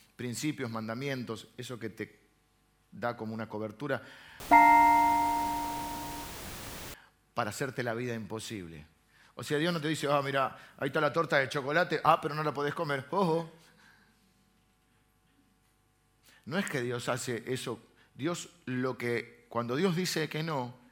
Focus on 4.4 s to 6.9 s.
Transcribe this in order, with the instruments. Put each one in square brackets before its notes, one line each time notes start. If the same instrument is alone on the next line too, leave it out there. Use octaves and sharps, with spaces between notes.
[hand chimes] D4 F5 A5 A#5 C7